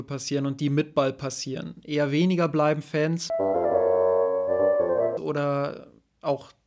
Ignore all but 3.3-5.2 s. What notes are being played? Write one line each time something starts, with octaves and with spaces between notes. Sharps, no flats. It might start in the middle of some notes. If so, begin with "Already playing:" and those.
Already playing: E5
G2
F2 F5
D5
F#2 C#5
F#2 D5
G2
F2 C#5
C5
A#2 E5